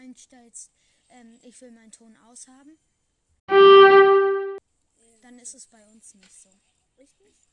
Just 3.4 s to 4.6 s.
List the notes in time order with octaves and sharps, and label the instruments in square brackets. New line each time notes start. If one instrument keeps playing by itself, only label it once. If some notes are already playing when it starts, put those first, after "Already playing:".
[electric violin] G4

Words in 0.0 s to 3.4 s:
einstellst, ähm, ich will meinen Ton aushaben,